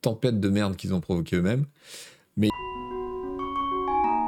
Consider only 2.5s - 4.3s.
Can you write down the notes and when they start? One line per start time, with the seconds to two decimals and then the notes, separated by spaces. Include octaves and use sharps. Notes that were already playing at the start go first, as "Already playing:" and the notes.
Already playing: B5
2.59 F#4
2.75 B3
2.91 F#4
3.07 F#4
3.23 C#4
3.39 C#4 C#6
3.56 C#4 C#6
3.72 F#4
3.88 D#4 G#5
4.04 A#3 A#5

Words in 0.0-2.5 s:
tempête de merde qu'ils ont provoquée eux-mêmes. Mais